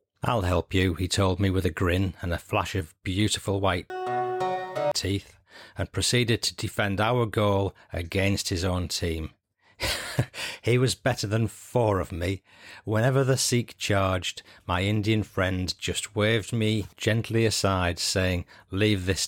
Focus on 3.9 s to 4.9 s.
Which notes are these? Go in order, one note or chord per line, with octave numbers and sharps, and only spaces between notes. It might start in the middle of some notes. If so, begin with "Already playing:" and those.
Already playing: F#4
B2
F#3
D3 D#4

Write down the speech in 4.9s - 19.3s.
teeth, and proceeded to defend our goal against his own team. he was better than four of me. Whenever the Sikh charged, my Indian friend just waved me gently aside, saying, Leave this